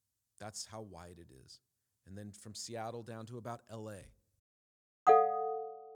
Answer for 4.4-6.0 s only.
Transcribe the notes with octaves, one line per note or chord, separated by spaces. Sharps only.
A4 D5 F5 F#5 D#6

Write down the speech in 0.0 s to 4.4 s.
That's how wide it is and then from Seattle down to about LA.